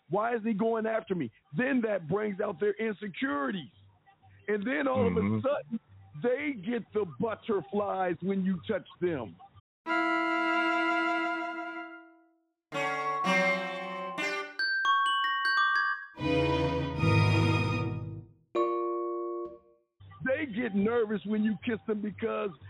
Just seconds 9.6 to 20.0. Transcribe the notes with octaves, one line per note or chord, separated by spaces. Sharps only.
E4 F5
D3 C#4
F3 F#3 C4
D4 G4
G6
C#6
F#7
A#6
G6
D6
G#6
E2 C#3 E3 D#4 B4
G#1 E2 B2 E3 A#4 D#6
F4 A#4 D5 C#6